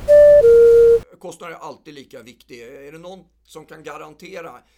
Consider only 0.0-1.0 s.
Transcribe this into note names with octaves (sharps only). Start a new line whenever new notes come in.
D5
A#4